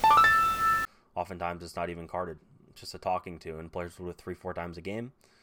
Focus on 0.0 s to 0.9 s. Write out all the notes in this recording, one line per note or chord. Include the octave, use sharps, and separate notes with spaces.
A5
D6
E6
A6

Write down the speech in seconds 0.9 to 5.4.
oftentimes it's not even carded, it's just a talking to, and players do it three, four times a game.